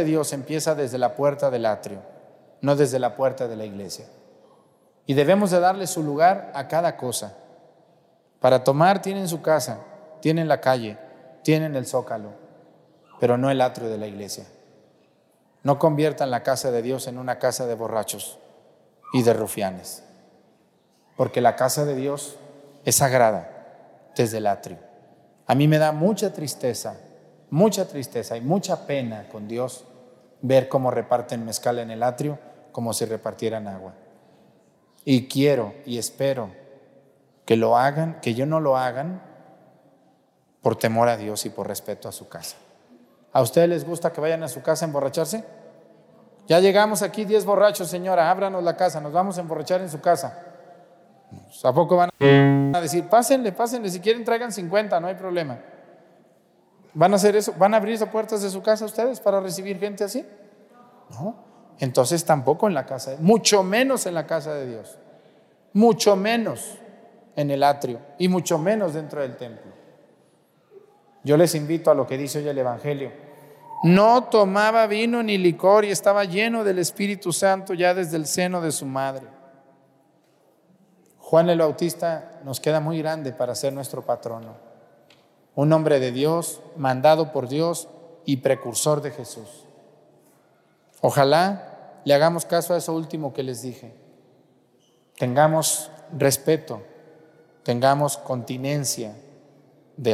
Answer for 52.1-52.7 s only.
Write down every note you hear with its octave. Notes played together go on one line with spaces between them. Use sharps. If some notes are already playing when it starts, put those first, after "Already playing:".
C#3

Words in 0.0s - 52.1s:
Dios empieza desde la puerta del atrio, no desde la puerta de la iglesia. Y debemos de darle su lugar a cada cosa. Para tomar tienen su casa, tienen la calle, tienen el zócalo, pero no el atrio de la iglesia. No conviertan la casa de Dios en una casa de borrachos y de rufianes porque la casa de Dios es sagrada desde el atrio. A mí me da mucha tristeza, mucha tristeza y mucha pena con Dios ver cómo reparten mezcal en el atrio como si repartieran agua. Y quiero y espero que lo hagan, que yo no lo hagan por temor a Dios y por respeto a su casa. ¿A ustedes les gusta que vayan a su casa a emborracharse? Ya llegamos aquí 10 borrachos, señora, ábranos la casa, nos vamos a emborrachar en su casa. ¿A poco van